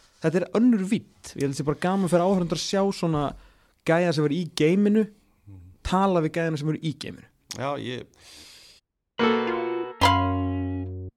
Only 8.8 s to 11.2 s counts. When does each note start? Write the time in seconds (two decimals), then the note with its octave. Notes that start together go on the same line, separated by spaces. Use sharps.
9.19 A#3 F#4 A4 B4
9.47 F4
10.01 F#2 C#4 F5 B5 C6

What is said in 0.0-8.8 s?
þetta er önnur vitt, ég held að er bara gaman fyrir áhörðundar að sjá svona gæja sem verður í geiminu tala við gæjana sem verður í geiminu. Já, ég,